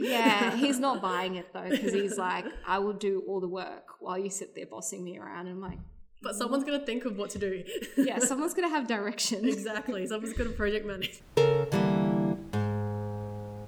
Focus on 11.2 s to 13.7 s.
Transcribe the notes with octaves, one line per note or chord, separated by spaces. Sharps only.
C#3 A4 A#4
D3 E3 G3 G#3 A#3
G#2